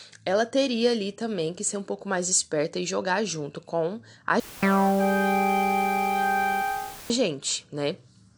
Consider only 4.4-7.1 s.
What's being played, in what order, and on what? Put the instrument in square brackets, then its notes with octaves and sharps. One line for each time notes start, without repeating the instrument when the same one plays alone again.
[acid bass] G3 [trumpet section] C#5 E5 G5
[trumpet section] G#4 G5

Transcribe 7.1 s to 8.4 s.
gente, né?